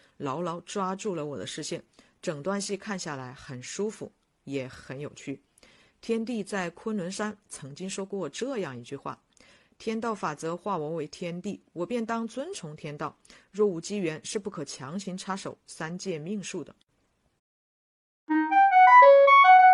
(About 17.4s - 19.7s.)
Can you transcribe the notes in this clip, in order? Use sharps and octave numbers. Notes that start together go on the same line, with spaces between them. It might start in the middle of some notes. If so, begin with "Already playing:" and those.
D#4
G5
F#5
B5
C#5
C#6
F#5
F#5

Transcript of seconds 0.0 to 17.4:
牢牢抓住了我的视线。整段戏看下来很舒服，也很有趣。天帝在昆仑山曾经说过这样一句话：“天道法则化我为天帝，我便当遵从天道。若无机缘，是不可强行插手三界命数的。”